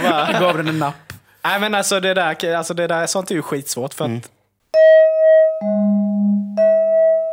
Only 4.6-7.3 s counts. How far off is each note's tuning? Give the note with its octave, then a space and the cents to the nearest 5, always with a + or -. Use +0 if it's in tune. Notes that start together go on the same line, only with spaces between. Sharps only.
D#5 +35
G#3 -40
E5 -30